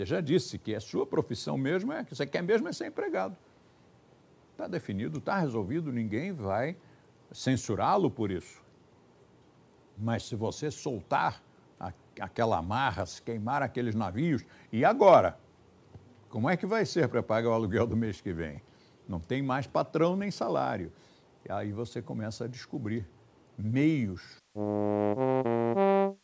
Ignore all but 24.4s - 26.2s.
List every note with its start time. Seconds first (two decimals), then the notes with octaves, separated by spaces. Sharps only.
24.57 G#2
25.16 C3
25.45 A#2
25.75 G3